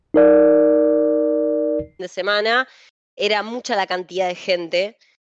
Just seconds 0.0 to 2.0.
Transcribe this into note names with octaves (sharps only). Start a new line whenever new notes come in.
D#4 A#4 D5